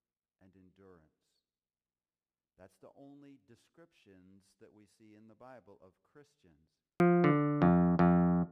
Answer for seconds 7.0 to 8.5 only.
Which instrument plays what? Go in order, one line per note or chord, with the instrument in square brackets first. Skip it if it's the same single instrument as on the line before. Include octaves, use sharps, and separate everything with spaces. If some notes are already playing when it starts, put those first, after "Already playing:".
Already playing: [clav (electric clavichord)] F3
D3
F2
F2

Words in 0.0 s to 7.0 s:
and endurance. That's the only descriptions that we see in the Bible of Christians.